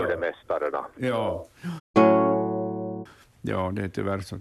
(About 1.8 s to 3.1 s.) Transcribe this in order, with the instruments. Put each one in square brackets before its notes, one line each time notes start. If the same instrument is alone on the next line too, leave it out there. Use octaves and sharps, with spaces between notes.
[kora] A2 F#3 C#4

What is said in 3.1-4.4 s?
ja, det är tyvärr så.